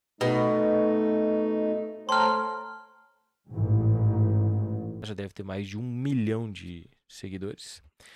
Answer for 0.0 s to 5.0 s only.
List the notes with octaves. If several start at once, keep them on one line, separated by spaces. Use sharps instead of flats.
B2 A3 D#4
A3 C5 C#5 G5 A5 A#5 C6 F6
A1 G#2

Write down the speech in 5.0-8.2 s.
já deve ter mais de um milhão de seguidores.